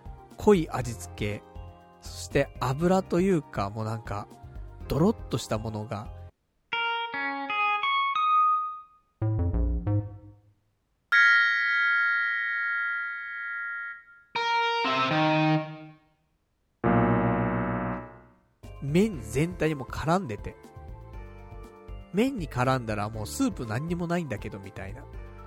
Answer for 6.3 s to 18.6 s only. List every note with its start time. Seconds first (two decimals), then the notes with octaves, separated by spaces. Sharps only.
6.73 A#4
7.14 C#4
7.50 G#4
7.83 C#6
8.16 D#6
9.22 A2
9.39 F2
9.53 A#1
9.87 G#2
11.12 F6 G#6 A#6 B6 C#7
14.36 A#4
14.85 C4 E5
15.11 D#3
16.84 B1 A#2